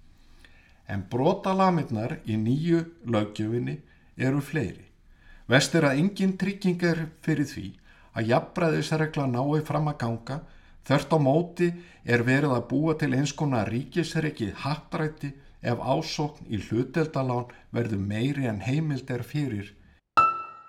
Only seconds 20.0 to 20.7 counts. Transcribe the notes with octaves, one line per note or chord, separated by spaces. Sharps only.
E6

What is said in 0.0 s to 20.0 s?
En brotalaminnar í nýju lögjöfinni eru fleiri. Vest er að engin trygging er fyrir því að jafnbræðisregla nái fram að ganga þörft á móti er verið að búa til eins konar ríkisreikið hattrætti ef ásókn í hluteldalán verður meiri en heimild er fyrir